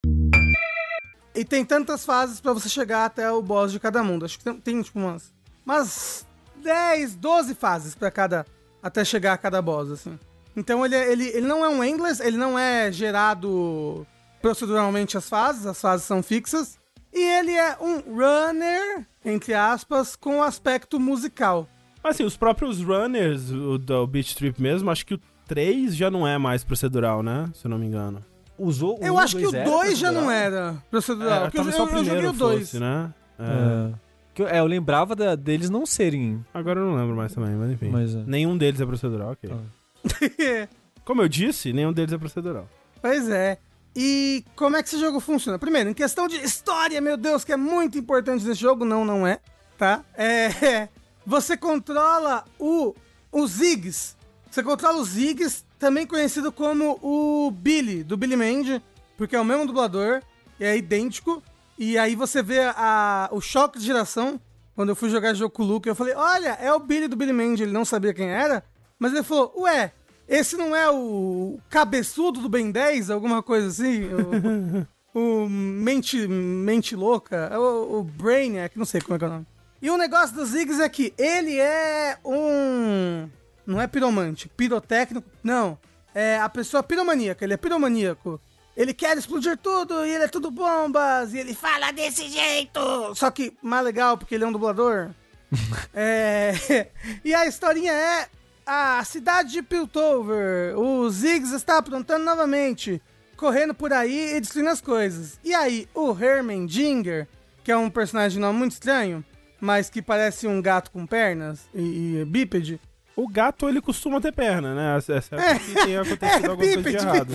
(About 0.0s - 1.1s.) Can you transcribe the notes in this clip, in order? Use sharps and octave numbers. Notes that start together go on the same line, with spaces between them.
D#2
D7
E5